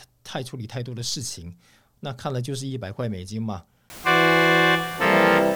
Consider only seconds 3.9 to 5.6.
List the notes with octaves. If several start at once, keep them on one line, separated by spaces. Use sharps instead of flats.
E3 F#4 C5 D5
C3 E3 F3 G3 A#3 A4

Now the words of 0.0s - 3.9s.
太处理太多的事情。那看了就是一百块美金嘛，